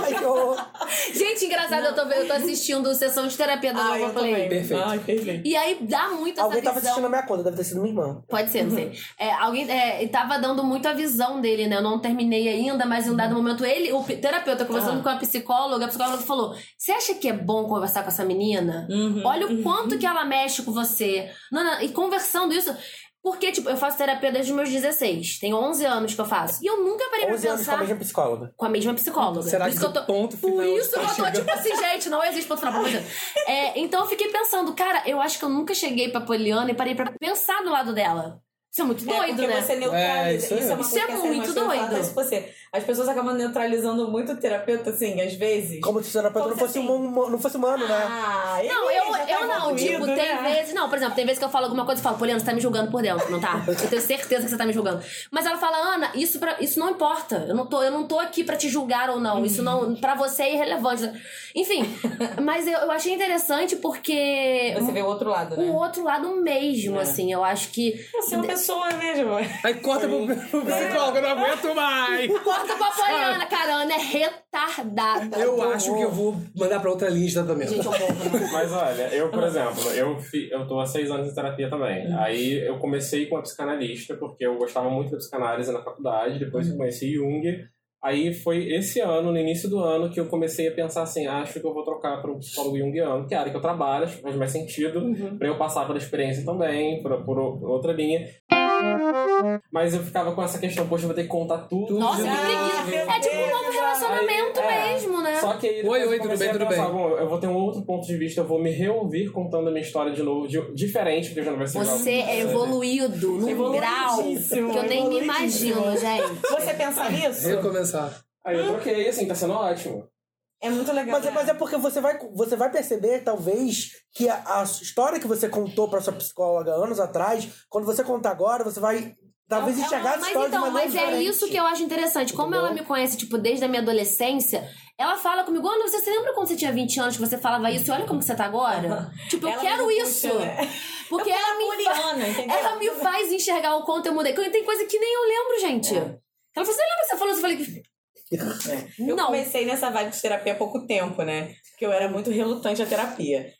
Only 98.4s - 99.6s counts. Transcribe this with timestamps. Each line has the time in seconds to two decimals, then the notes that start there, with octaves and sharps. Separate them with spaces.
98.52 C4 F4
98.66 G4
98.81 G#3
98.96 D#4
99.11 C4
99.26 G4
99.41 G#3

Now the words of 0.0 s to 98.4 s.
Ai, que horror. Gente, engraçado, eu tô, eu tô assistindo sessão de terapia da Nova Play. Perfeito. E aí dá muito essa Alguém tava visão. assistindo a minha conta, deve ter sido minha irmã. Pode ser, não sei. É, alguém é, e tava dando muito a visão dele, né? Eu não terminei ainda, mas em um dado momento, ele, o terapeuta, conversando com a psicóloga, a psicóloga falou: Você acha que é bom conversar com essa menina? Olha o quanto que ela mexe com você. Não, não, e conversando isso. Porque, tipo, eu faço terapia desde os meus 16. Tem 11 anos que eu faço. E eu nunca parei pra 11 anos com a pensar mesma psicóloga. com a mesma psicóloga. Será que isso eu do ponto final Por isso que eu tô, chegando? tipo assim, gente, não existe ponto final você. É, então eu fiquei pensando, cara, eu acho que eu nunca cheguei pra Poliana e parei pra pensar do lado dela. Isso é muito É, doido, porque né? você neutraliza. É, isso, isso é. é Isso é que a Sarah muito doido. Assim, as pessoas acabam neutralizando muito o terapeuta, assim, às vezes. Como se o terapeuta Como não se fosse, assim- humano, não fosse humano, né? Ah, ele Não, eu, tá eu não, evoluído, tipo, tem né? vezes. Não, por exemplo, tem vezes que eu falo alguma coisa e falo, Poliana, você tá me julgando por dentro, não tá? Eu tenho certeza que você tá me julgando. Mas ela fala, Ana, isso, pra, isso não importa. Eu não, tô, eu não tô aqui pra te julgar ou não. Isso não. Pra você é irrelevante. Enfim, mas eu, eu achei interessante porque. Você vê o outro lado, né? O outro lado mesmo, assim. Eu acho que. Você é uma pessoa mesmo. Aí corta pro, pro psicólogo, eu não aguento mais. Corta pra Poliana, cara. Ana é retardada. Eu acho que eu vou mandar pra outra linha de tratamento. Gente, eu né? Mas olha, eu, por exemplo, eu, fi, eu tô há seis anos em terapia também. Aí eu comecei com a psicanalista, porque eu gostava muito da psicanálise na faculdade, depois eu conheci Jung. Aí foi esse ano, no início do ano, que eu comecei a pensar assim, acho que eu vou trocar para um psicólogo junguiano, que é a área que eu trabalho, acho que faz mais sentido, pra eu passar pela experiência também, por, por outra linha.